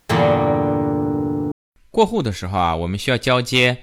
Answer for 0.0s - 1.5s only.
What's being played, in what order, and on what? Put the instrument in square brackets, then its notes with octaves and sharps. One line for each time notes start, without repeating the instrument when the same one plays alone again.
[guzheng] E2 G2 A#2 D3 A#3